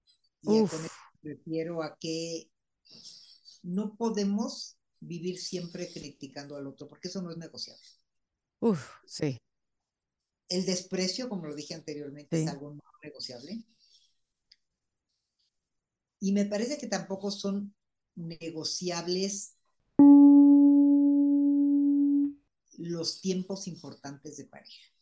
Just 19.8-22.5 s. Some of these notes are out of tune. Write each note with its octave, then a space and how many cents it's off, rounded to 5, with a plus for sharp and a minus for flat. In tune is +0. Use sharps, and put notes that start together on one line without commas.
C#4 +45